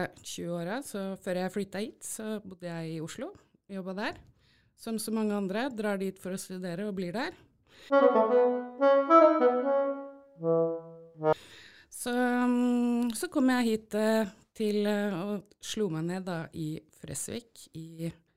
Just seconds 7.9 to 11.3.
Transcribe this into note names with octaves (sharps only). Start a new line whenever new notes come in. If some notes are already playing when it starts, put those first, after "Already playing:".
C#4
B3
A3
B3
C#4
E4
D#4
B3
C#4
E3
D#3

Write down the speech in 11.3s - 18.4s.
Så, um, så kom jeg hit eh, til å slo meg ned da i Fresvik i